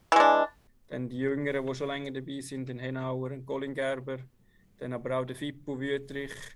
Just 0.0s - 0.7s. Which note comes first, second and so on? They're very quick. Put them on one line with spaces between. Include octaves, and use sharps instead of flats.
E3 G#3 D4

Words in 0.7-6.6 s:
dann die Jüngeren, die schon länger dabei sind, den Henauer, den Colin Gerber, dann aber auch der Fippo Wüttrich,